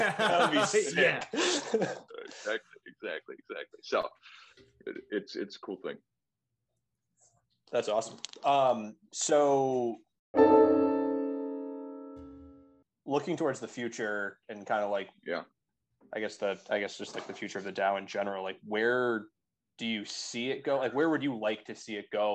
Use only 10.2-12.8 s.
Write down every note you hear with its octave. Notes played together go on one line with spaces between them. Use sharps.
C4 C#4 D#4 A4 A5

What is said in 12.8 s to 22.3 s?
looking towards the future and kind of like yeah I guess the I guess just like the future of the DAO in general. Like where do you see it go? Like where would you like to see it go?